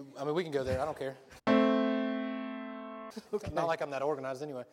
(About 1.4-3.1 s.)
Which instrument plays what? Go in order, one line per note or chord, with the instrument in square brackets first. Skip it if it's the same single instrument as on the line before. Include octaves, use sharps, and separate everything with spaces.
[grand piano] A3 C4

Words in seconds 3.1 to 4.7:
okay. Not like I'm that organized anyway.